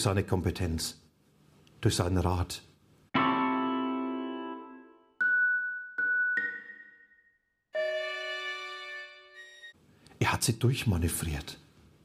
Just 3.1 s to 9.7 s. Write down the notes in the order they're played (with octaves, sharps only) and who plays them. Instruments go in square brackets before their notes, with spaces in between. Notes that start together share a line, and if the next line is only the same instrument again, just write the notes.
[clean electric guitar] C4 E4 F4 G4 A4 C#5
[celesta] F#6
F#6
A#6
[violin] F#4 D5 [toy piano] D#5
[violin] A#6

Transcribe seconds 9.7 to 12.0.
Er hat sie durchmanövriert.